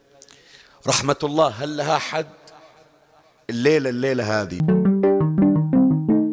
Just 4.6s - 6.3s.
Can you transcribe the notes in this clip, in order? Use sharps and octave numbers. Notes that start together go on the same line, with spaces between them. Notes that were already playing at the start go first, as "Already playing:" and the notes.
Already playing: D#3
F#3 A3
G3
D4 G4
D#3
G3 D4
D#3
G3 C4
D#3
A3 D#4